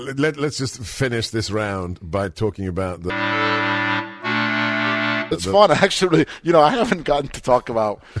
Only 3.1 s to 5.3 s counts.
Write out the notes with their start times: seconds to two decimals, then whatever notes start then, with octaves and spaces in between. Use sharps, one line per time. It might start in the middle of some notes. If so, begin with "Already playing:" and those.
Already playing: A2 G3 D4
3.31 A4
4.23 A#2 A3 D4 F#4
4.85 G4